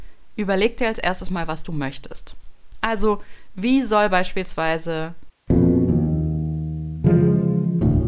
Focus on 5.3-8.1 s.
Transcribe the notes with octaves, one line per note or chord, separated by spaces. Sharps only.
A#1 F2 B2
D#2
C#3 E3 F3 G#3
E1 D2 A2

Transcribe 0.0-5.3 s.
überleg dir als erstes mal, was du möchtest. Also, wie soll beispielsweise